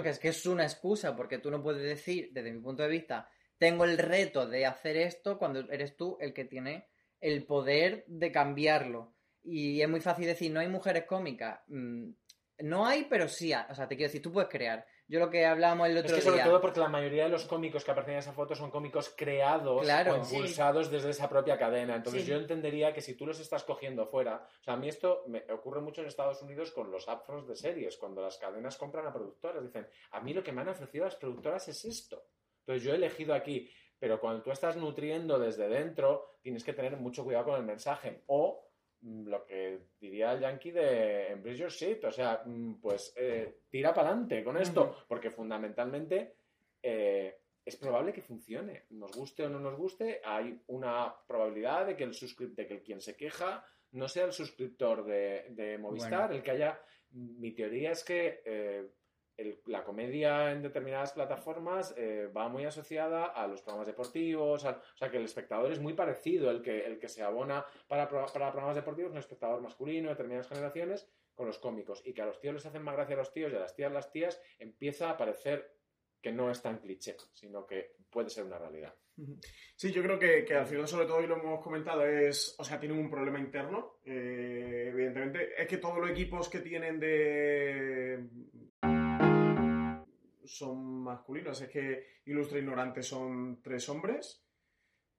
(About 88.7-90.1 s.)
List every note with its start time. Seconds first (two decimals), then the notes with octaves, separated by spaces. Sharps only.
88.83 D#2
89.20 D#3 G#3 F4 G#4
89.56 D#2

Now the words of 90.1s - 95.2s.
son masculinos. Es que Ilustre Ignorante son tres hombres.